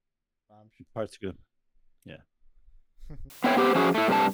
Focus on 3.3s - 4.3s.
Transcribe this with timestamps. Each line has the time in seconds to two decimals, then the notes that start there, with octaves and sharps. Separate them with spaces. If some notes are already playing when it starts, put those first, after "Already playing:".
3.44 B3 C4 E4 C#5 G5
3.57 B3 G4 C5
3.75 F3 C#4 E4 F#4 G#4
3.95 A3 E4
4.08 G2 C3 A3 A5